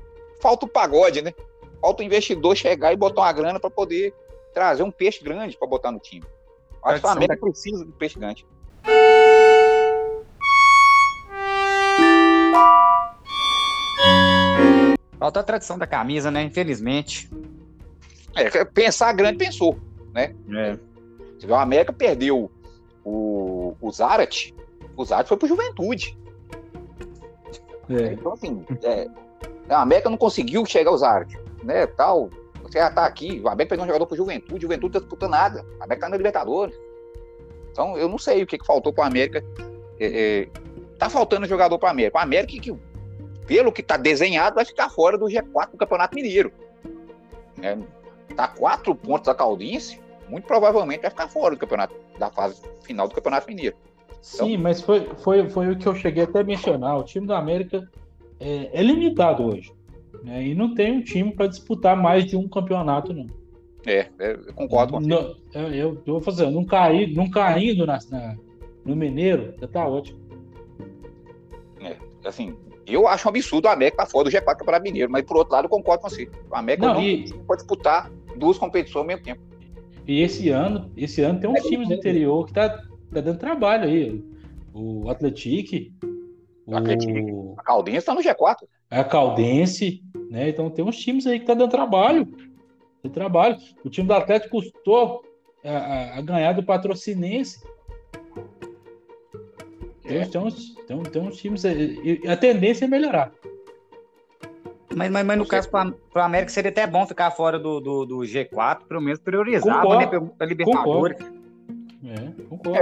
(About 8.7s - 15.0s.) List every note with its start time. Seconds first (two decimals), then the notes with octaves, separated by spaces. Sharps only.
8.85 A4 F#5
10.43 C#6
11.28 G4
11.98 E4 A6
12.53 F5 B5 D6
13.29 C#6 D6
13.97 F#2 F#3 C#5 B5 G#6 A6
14.54 C4 C#4 F4 G4 A#4